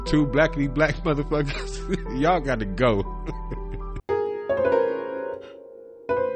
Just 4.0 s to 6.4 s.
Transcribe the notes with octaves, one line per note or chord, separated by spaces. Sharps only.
G#4 A#4
C#5
C5
B4
A#4 C5
B4
C5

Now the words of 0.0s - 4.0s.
two blackity black motherfuckers. y'all got to go.